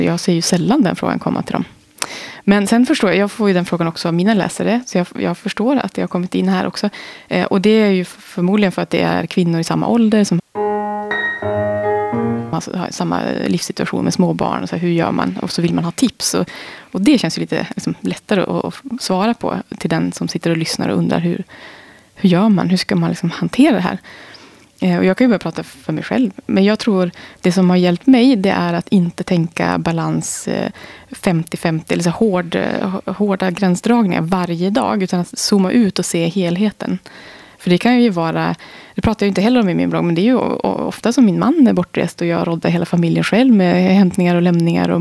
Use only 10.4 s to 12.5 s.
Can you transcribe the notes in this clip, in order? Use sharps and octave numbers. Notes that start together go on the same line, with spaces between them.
G#3
A#6
G#2
G#4
A#2